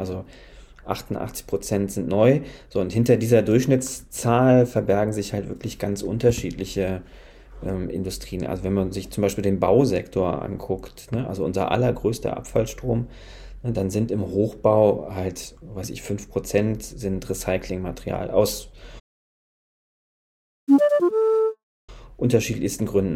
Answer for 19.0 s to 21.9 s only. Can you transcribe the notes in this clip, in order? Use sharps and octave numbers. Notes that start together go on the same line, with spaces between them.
C#4
D5
D5
F4
A4